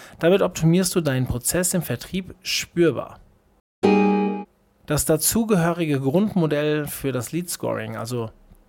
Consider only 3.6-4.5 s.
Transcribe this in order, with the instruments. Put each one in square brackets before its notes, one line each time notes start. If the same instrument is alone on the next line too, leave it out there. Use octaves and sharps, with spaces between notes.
[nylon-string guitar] G3 A#3 D#4 G4 G#4